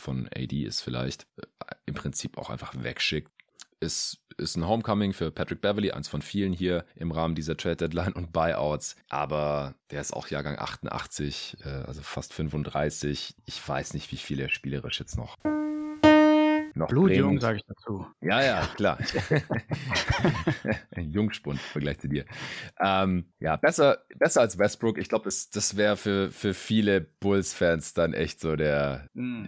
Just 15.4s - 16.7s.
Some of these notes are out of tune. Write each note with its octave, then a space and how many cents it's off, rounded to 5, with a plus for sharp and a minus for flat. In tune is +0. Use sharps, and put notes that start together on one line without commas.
D#4 -45
D#4 -30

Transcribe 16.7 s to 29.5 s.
noch Blutjung, sage ich dazu. Ja, ja, klar. Jungspund, Vergleich zu dir. Ähm, ja, besser, besser als Westbrook. Ich glaube, das, das wäre für, für viele Bulls-Fans dann echt so der, mm.